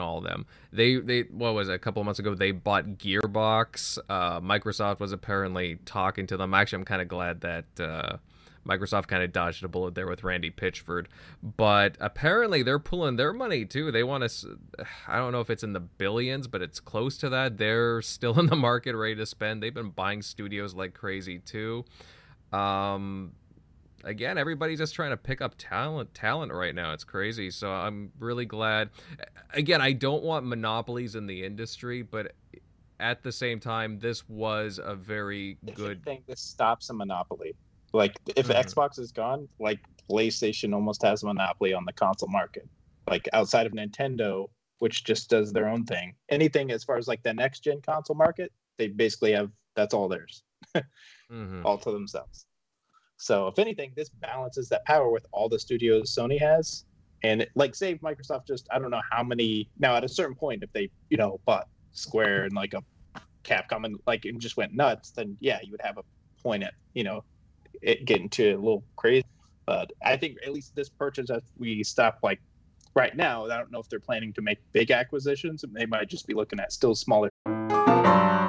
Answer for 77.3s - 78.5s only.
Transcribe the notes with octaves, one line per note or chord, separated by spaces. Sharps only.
A2
G#4 D6
B2 F3 A#4 F5 A5
G2 F#3 D5 A5 C6 E6